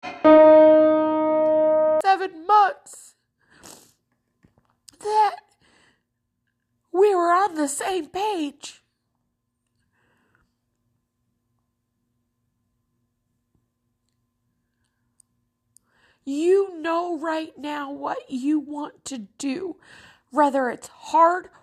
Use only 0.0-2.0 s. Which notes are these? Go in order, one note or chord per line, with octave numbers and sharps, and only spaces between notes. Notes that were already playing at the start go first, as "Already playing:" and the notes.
D#4